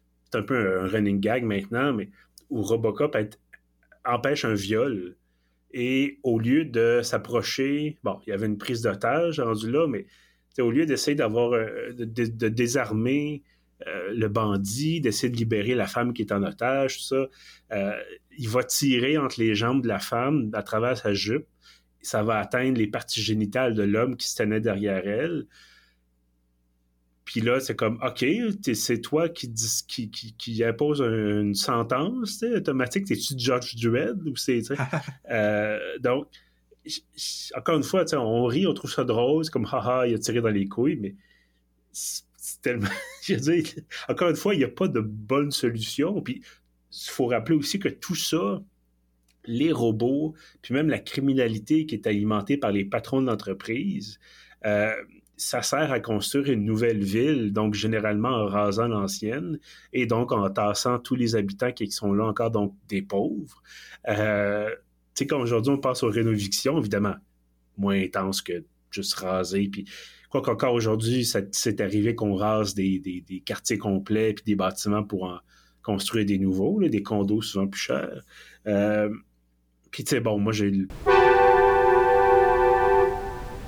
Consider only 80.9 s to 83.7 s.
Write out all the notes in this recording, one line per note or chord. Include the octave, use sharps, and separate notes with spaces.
F#4 G4 B4 G5 A5